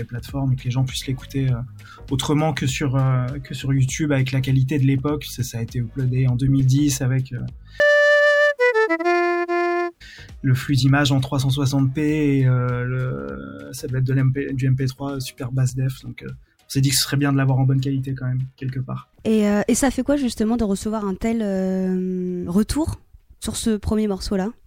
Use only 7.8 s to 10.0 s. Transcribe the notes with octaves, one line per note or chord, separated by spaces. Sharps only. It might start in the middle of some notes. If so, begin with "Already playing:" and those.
Already playing: D5
B4
A4
E4
E4
F4
F4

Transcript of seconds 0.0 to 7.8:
les plateformes et que les gens puissent l'écouter euh, autrement que sur euh, que sur YouTube avec la qualité de l'époque. Ça, a été uploadé en 2010 avec euh,